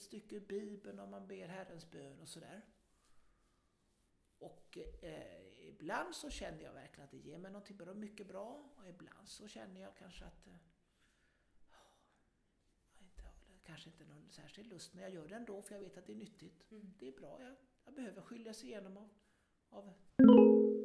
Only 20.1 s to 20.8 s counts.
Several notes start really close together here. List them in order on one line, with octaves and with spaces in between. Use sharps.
C4 A3 B4 A#4 G#4